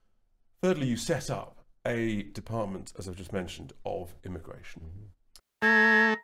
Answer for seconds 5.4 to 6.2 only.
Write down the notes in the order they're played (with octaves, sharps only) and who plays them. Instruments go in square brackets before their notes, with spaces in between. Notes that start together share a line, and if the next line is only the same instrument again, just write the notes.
[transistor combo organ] A3 [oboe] A#5 [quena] G#6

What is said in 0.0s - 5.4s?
Thirdly, you set up a department, as I've just mentioned, of immigration.